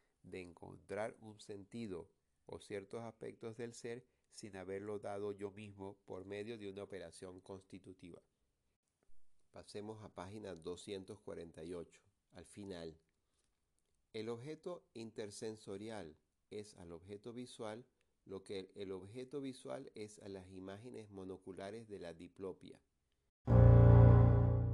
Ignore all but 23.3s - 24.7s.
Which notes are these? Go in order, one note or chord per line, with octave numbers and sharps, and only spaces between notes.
A#1 F2